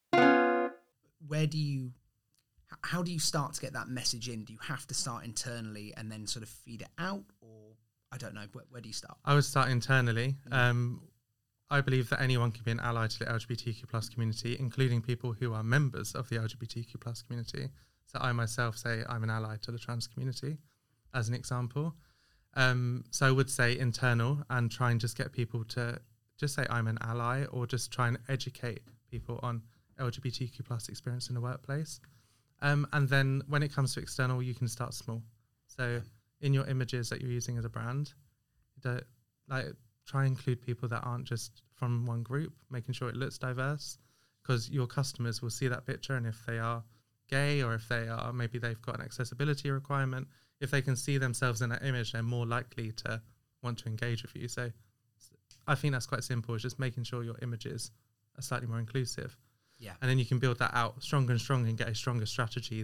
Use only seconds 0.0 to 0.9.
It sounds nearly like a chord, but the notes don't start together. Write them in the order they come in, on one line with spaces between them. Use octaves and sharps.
F4 B3 C#4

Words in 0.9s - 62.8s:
Where do you, how do you start to get that message in? Do you have to start internally and then sort of feed it out? Or, I don't know, where, where do you start? I would start internally. Um, I believe that anyone can be an ally to the LGBTQ plus community, including people who are members of the LGBTQ plus community. So I myself say I'm an ally to the trans community, as an example. Um, so I would say internal and try and just get people to just say I'm an ally, or just try and educate people on LGBTQ plus experience in the workplace. Um, and then when it comes to external, you can start small. So in your images that you're using as a brand, don't, like try and include people that aren't just from one group, making sure it looks diverse, because your customers will see that picture, and if they are gay or if they are maybe they've got an accessibility requirement, if they can see themselves in that image, they're more likely to want to engage with you. So I think that's quite simple. It's just making sure your images are slightly more inclusive, Yeah. and then you can build that out stronger and stronger and get a stronger strategy